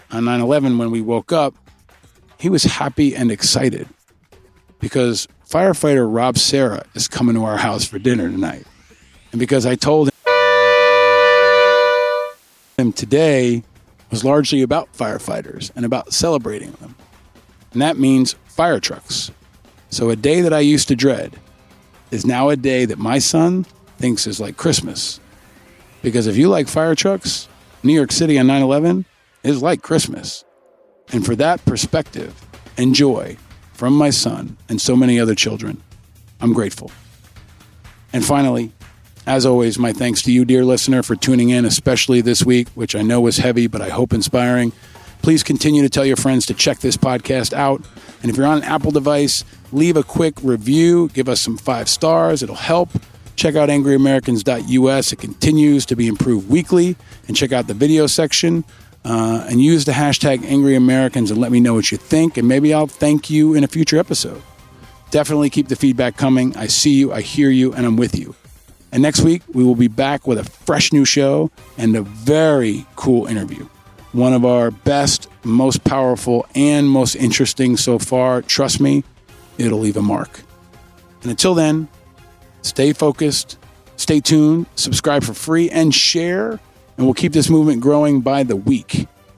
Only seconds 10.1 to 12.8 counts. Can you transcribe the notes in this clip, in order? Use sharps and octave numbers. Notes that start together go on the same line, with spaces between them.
B4 D5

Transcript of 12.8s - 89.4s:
him today was largely about firefighters and about celebrating them. And that means fire trucks. So a day that I used to dread is now a day that my son thinks is like Christmas. Because if you like fire trucks, New York City on 9 11 is like Christmas. And for that perspective and joy from my son and so many other children, I'm grateful. And finally, as always, my thanks to you, dear listener, for tuning in, especially this week, which I know was heavy, but I hope inspiring. Please continue to tell your friends to check this podcast out. And if you're on an Apple device, leave a quick review, give us some five stars, it'll help. Check out angryamericans.us. It continues to be improved weekly. And check out the video section. Uh, and use the hashtag Angry Americans and let me know what you think. And maybe I'll thank you in a future episode. Definitely keep the feedback coming. I see you, I hear you, and I'm with you. And next week, we will be back with a fresh new show and a very cool interview. One of our best, most powerful, and most interesting so far. Trust me, it'll leave a mark. And until then, stay focused, stay tuned, subscribe for free, and share. And we'll keep this movement growing by the week.